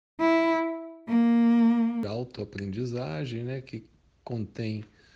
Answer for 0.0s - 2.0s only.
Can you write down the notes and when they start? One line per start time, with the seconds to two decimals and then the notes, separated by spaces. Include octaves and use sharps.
0.21 E4
1.09 A#3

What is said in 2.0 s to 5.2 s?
autoaprendizagem, né, que contém